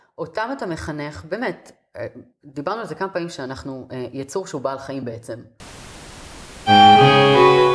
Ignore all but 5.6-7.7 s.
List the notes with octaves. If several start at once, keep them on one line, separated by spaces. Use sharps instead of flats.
G#2 G5
C#3 G#4
F#4 B4